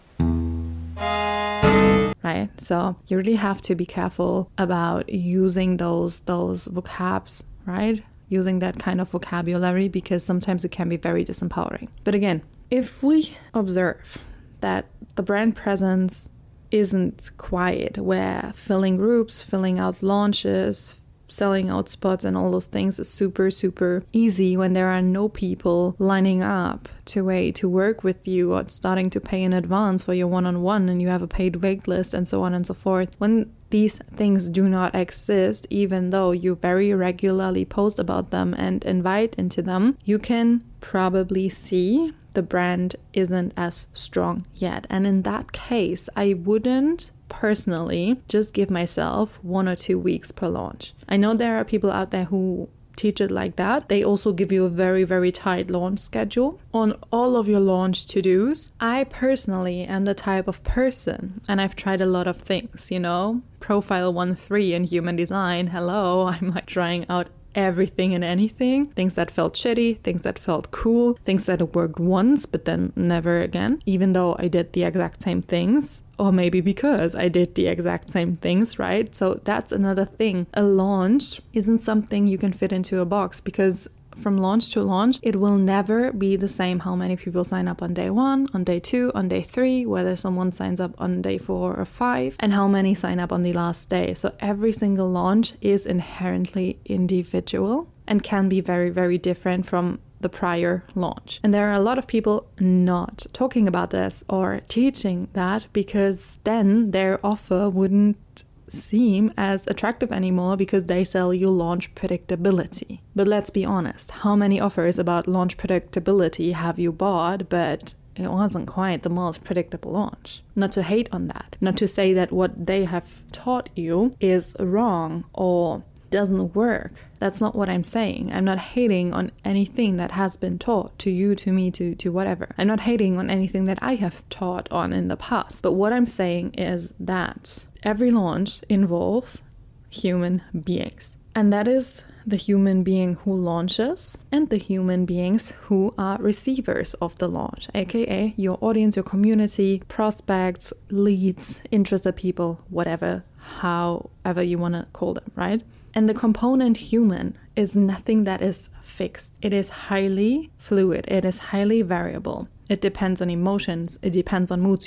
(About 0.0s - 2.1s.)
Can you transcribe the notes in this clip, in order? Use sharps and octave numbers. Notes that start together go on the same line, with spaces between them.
E2
G#3 F5
G1 C2 E3 D4 D#4 A4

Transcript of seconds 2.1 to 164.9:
Right? So you really have to be careful about using those those vocabs, right? Using that kind of vocabulary because sometimes it can be very disempowering. But again, if we observe that the brand presence isn't quiet, where filling groups, filling out launches, selling out spots and all those things is super, super easy when there are no people lining up to wait to work with you or starting to pay in advance for your one on one and you have a paid wait list and so on and so forth. When these things do not exist, even though you very regularly post about them and invite into them, you can probably see the brand isn't as strong yet. And in that case, I wouldn't personally just give myself one or two weeks per launch. I know there are people out there who teach it like that. They also give you a very, very tight launch schedule on all of your launch to dos. I personally am the type of person, and I've tried a lot of things, you know, profile 1 3 in human design. Hello, I'm like trying out everything and anything. Things that felt shitty, things that felt cool, things that worked once but then never again, even though I did the exact same things. Or maybe because I did the exact same things, right? So that's another thing. A launch isn't something you can fit into a box because from launch to launch, it will never be the same how many people sign up on day one, on day two, on day three, whether someone signs up on day four or five, and how many sign up on the last day. So every single launch is inherently individual and can be very, very different from the prior launch. And there are a lot of people not talking about this or teaching that because then their offer wouldn't seem as attractive anymore because they sell you launch predictability. But let's be honest, how many offers about launch predictability have you bought but it wasn't quite the most predictable launch. Not to hate on that, not to say that what they have taught you is wrong or doesn't work. That's not what I'm saying. I'm not hating on anything that has been taught to you, to me, to, to whatever. I'm not hating on anything that I have taught on in the past. But what I'm saying is that every launch involves human beings. And that is the human being who launches and the human beings who are receivers of the launch, aka your audience, your community, prospects, leads, interested people, whatever, however you want to call them, right? And the component human is nothing that is fixed. It is highly fluid, it is highly variable. It depends on emotions, it depends on moods.